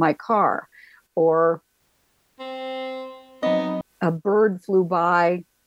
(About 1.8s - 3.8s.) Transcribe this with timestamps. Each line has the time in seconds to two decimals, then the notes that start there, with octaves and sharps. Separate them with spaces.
2.39 C4
3.43 F#3 B3 C4 D#4 D#5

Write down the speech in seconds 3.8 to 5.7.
a bird flew by